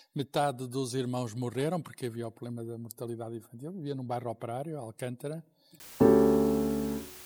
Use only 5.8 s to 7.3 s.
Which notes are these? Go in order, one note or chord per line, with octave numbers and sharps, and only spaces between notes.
D2 C#4 G4 A4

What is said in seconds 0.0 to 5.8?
Metade dos irmãos morreram, porque havia o problema da mortalidade infantil. Vivia num bairro operário, Alcântara.